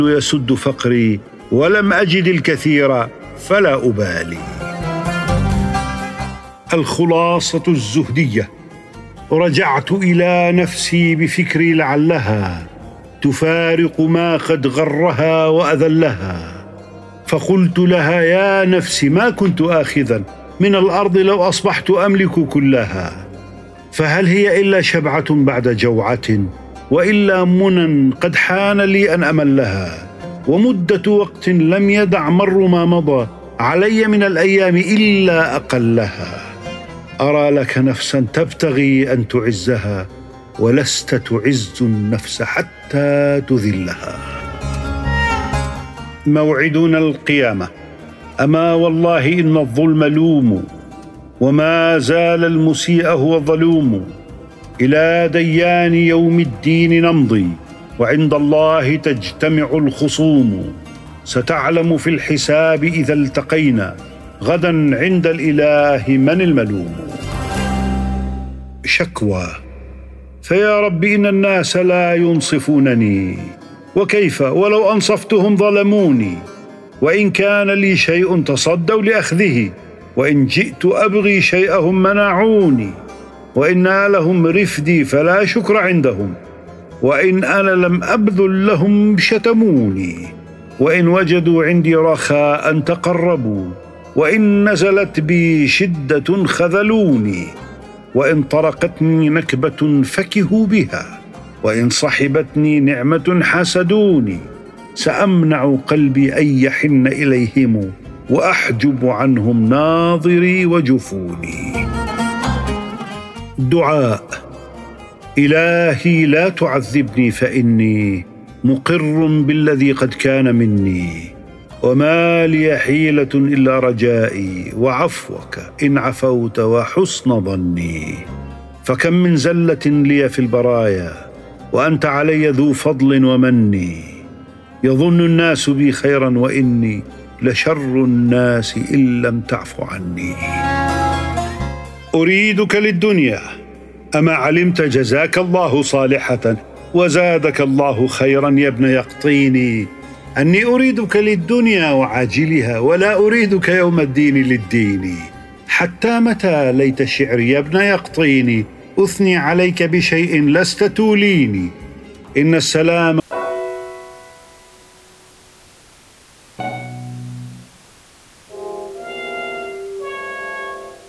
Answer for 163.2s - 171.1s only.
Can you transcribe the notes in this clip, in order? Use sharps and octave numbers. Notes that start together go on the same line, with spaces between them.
F#4 B4 E5
B1 F#5
F3 G#3 G4
A#1 E2 F5
G2 F3 A3 C#5